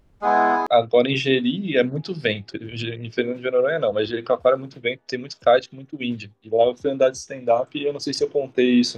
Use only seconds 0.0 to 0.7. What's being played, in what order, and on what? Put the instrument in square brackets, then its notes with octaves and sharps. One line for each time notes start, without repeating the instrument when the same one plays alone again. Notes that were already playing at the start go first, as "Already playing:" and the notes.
[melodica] G#3 B3 E4 G#4